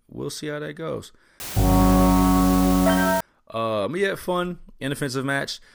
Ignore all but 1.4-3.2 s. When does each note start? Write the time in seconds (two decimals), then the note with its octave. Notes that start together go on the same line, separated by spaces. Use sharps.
1.57 G#1 F#2 F#3
2.86 E5 A#5 G6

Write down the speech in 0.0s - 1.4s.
We'll see how that goes.